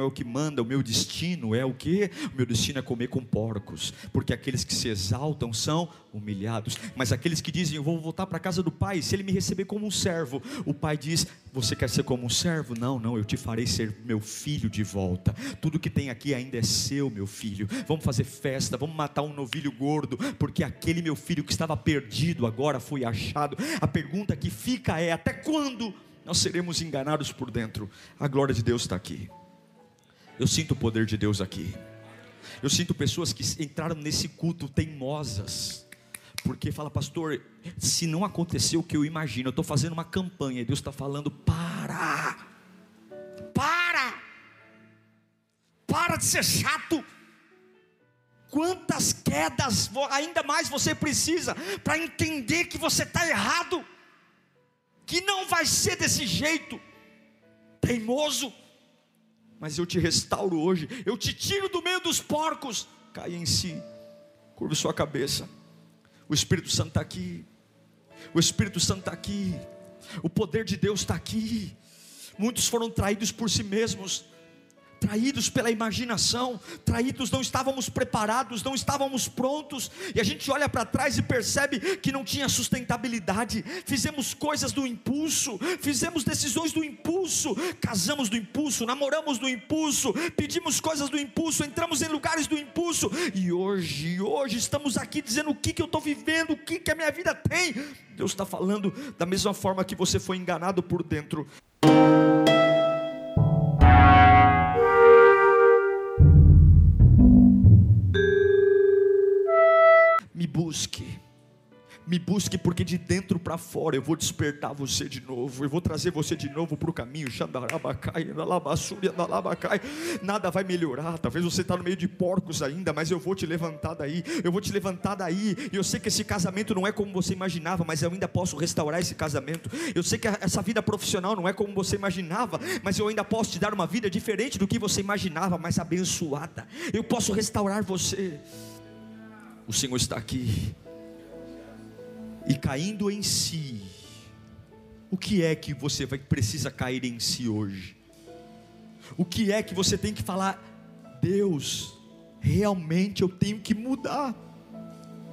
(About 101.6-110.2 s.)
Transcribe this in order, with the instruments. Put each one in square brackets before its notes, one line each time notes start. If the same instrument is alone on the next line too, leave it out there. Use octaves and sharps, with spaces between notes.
[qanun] D#3 C4
E5
[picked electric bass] A2 D3 E3
[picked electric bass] E1 G#2 D4 [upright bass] E2 [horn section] C#3 [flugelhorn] F#5
[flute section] G4 A#4
[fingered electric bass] F#1 E2 G2 D3
F1 B1
G3 B3
F#2 A2 F3
[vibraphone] G4 G#4
[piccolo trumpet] E5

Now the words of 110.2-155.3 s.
me busque me busque, porque de dentro para fora eu vou despertar você de novo. Eu vou trazer você de novo para o caminho. Nada vai melhorar. Talvez você está no meio de porcos ainda, mas eu vou te levantar daí. Eu vou te levantar daí. E eu sei que esse casamento não é como você imaginava, mas eu ainda posso restaurar esse casamento. Eu sei que essa vida profissional não é como você imaginava, mas eu ainda posso te dar uma vida diferente do que você imaginava, mais abençoada. Eu posso restaurar você. O Senhor está aqui e caindo em si, o que é que você vai precisa cair em si hoje? O que é que você tem que falar? Deus, realmente eu tenho que mudar.